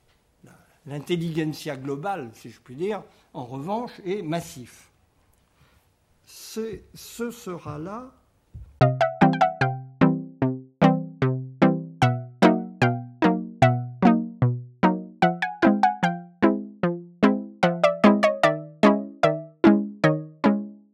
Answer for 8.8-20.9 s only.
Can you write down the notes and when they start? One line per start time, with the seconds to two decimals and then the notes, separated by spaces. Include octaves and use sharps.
8.81 C3 D#5 F5
9.01 E5 F#5
9.21 E3 G3 C4 F5 G5
9.33 G5
9.41 E5 F#5
9.61 C3 F5 G5
10.01 E3 G3 C4
10.42 C3
10.82 E3 G3 C4
11.22 C3
11.62 E3 G3 C4
12.02 B2 E5 F#5
12.42 F#3 A#3 D#4 E5 F#5
12.82 B2 F5 G5
13.22 F#3 A#3 D#4
13.62 B2 E5 F#5
14.02 F#3 A#3 D#4
14.42 B2
14.83 F#3 A#3 D#4
15.22 F3 E5 F#5
15.42 F#5 G#5
15.62 G#3 C4 E4 F5 G5
15.83 F#5 G#5
16.03 F3 F5 G5
16.43 G#3 C4 E4
16.83 F3
17.23 G#3 C4 E4
17.63 F3 E5 F#5
17.84 D5 E5
18.04 G#3 C4 E4 C#5 D#5
18.23 C#5 D#5
18.43 D#3 D5 E5
18.83 G#3 C#4 E4 C#5 D#5
19.23 D#3 D5 E5
19.64 G#3 C#4 E4
20.04 D#3 C#5 D#5
20.44 G#3 C#4 E4